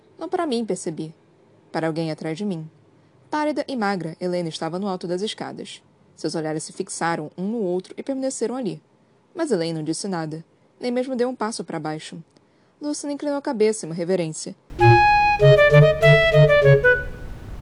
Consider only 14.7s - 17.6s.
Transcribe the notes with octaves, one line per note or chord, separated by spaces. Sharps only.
A#2 G#5
C#3 D#5
D5
D3 D5
D#5
D3 E5
D3 D#5
D5
C#3 C#5
B4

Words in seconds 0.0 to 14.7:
Não para mim, percebi. Para alguém atrás de mim. Pálida e magra, Helena estava no alto das escadas. Seus olhares se fixaram um no outro e permaneceram ali. Mas Helena não disse nada, nem mesmo deu um passo para baixo. Lucian inclinou a cabeça em uma reverência,